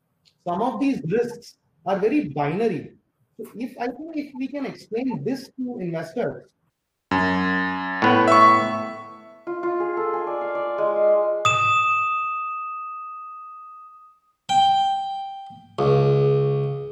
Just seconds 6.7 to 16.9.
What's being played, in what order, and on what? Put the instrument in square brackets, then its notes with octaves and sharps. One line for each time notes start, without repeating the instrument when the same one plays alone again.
[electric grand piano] F#2
[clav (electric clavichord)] A2 B3
[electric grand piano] E5 C#6
[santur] F4
F4
G#4
A4
G#5
D5
F5
D5
G#3
F5
[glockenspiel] D#6 E7
[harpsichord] G5
C#2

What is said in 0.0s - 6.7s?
some of these risks are very binary. So if I think if we can explain this to investors